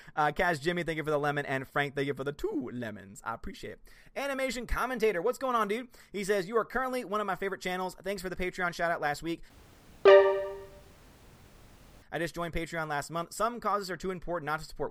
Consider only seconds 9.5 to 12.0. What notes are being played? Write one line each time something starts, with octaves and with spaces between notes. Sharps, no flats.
G4 D5 A#5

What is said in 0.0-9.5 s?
Uh, Kaz Jimmy, thank you for the lemon. And Frank, thank you for the two lemons. I appreciate it. Animation commentator, what's going on, dude? He says, You are currently one of my favorite channels. Thanks for the Patreon shout out last week.